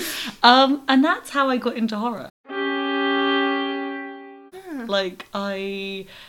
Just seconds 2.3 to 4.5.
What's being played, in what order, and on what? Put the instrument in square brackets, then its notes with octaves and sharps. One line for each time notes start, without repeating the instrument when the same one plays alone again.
[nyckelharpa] C#4 G4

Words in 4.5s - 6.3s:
Ah. Like I,